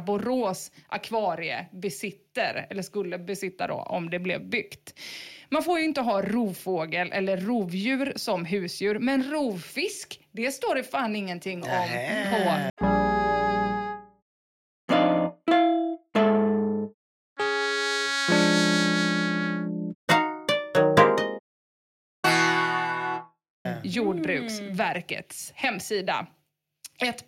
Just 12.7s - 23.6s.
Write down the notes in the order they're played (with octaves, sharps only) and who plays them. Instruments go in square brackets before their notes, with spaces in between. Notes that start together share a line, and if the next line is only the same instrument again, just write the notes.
[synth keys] A#1 G3 [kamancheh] G#4
[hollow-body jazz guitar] F2 C4 D4 D#4 F5
E4 F5
G#2 G#3 A4 E5
[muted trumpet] C#4 [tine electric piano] G#4
[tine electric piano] F3 G#3 D4
[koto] D#4 F#4 F5 F#5 A#5
D5
D#3 F#3
G#3 A#3 C4 E4 F4 G4
D#5
[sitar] B2 E3 F#4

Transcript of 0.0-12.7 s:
Borås akvarie besitter, eller skulle besitta då om det blev byggt. Man får ju inte ha rovfågel eller rovdjur som husdjur, men rovfisk, det står det fan ingenting om på